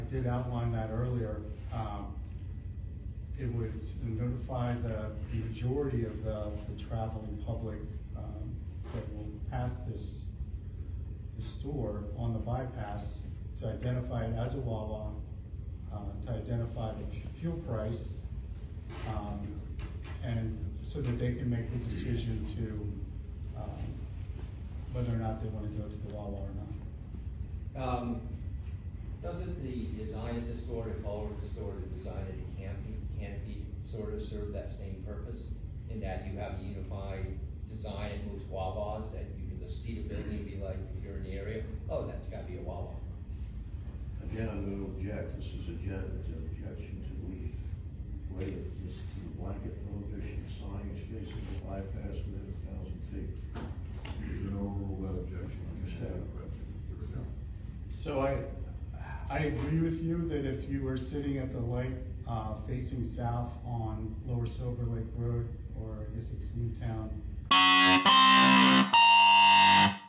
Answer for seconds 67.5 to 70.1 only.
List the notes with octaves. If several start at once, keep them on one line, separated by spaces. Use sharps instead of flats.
F#3 C#4
G3 C4
G2 A#5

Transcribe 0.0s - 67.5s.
did outline that earlier. Um, It would notify the majority of the, the traveling public, um, that will pass this, this store on the bypass to identify it as a Wawa, uh, to identify the fuel price, um, and so that they can make the decision to, um, whether or not they want to go to the Wawa or not. Um, doesn't the design of the store, the color of the store, the design of the canopy, canopy sort of serve that same purpose? In that you have a unified design at most Wawas that you can just see the building and be like, if you're in the area, oh, that's gotta be a Wawa. Again, I'm going to object, this is a gen- an objection to we waive this blanket prohibition of signage facing the bypass within a thousand feet. You're gonna that objection, you can ask the question, Mr. Riddell. So I, I agree with you that if you were sitting at the light uh, facing south on Lower Silver Lake Road, or I guess it's Newtown